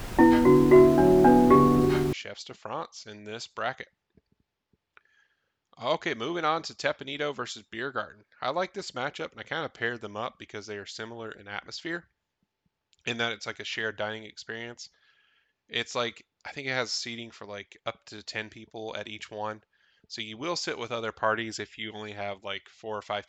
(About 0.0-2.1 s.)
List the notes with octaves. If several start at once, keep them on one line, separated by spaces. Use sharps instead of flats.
B3 E4
D3 F#4
E4 F#4
F#3 D4
B3 D4
D3 G4
F#4